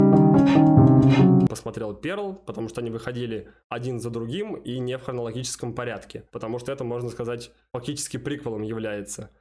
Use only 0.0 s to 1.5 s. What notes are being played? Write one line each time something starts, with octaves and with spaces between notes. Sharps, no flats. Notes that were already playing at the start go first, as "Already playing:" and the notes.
Already playing: C#3 G3 D#4
D#3
C#4
D#3
C3
C#3
F#3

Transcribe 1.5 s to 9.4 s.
посмотрел Перл, потому что они выходили один за другим и не в хронологическом порядке, потому что это, можно сказать, фактически приквелом является.